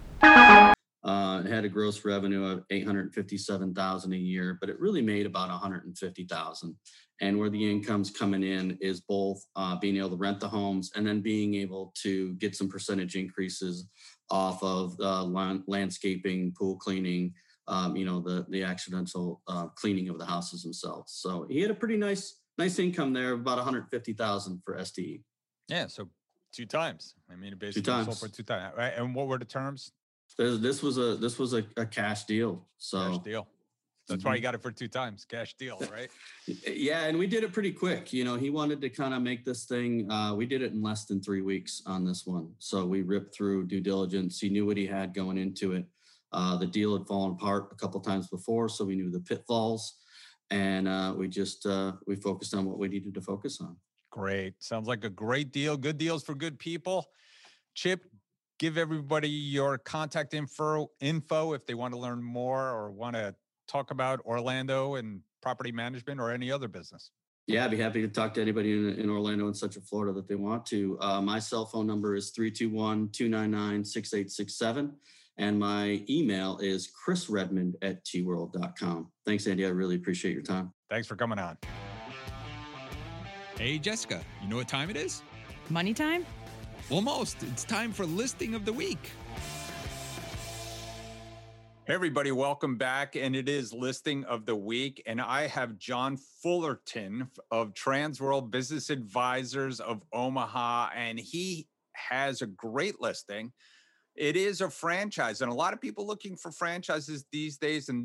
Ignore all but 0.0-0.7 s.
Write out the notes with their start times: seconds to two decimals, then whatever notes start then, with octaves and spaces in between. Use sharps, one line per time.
0.23 D#4 G#5
0.36 B3
0.49 G#3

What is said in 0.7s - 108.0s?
Uh, it had a gross revenue of eight hundred fifty-seven thousand a year, but it really made about one hundred and fifty thousand. And where the income's coming in is both uh, being able to rent the homes and then being able to get some percentage increases off of uh, landscaping, pool cleaning, um, you know, the the accidental uh, cleaning of the houses themselves. So he had a pretty nice nice income there about 150,000 for SDE. Yeah, so two times. I mean, it basically sold for two times. Right? And what were the terms? This was a this was a, a cash deal. So cash deal. That's why you mm-hmm. got it for two times, cash deal, right? yeah, and we did it pretty quick. You know, he wanted to kind of make this thing. Uh, we did it in less than three weeks on this one. So we ripped through due diligence. He knew what he had going into it. Uh, the deal had fallen apart a couple times before, so we knew the pitfalls and uh, we just uh, we focused on what we needed to focus on. Great, sounds like a great deal. Good deals for good people. Chip, give everybody your contact info info if they want to learn more or want to talk about Orlando and property management or any other business. Yeah, I'd be happy to talk to anybody in, in Orlando and Central Florida that they want to. Uh, my cell phone number is 321 299 6867. And my email is chrisredmond at tworld.com. Thanks, Andy. I really appreciate your time. Thanks for coming on. Hey, Jessica, you know what time it is? Money time? Almost. It's time for listing of the week. Hey everybody, welcome back. And it is listing of the week. And I have John Fullerton of Transworld Business Advisors of Omaha. And he has a great listing it is a franchise and a lot of people looking for franchises these days and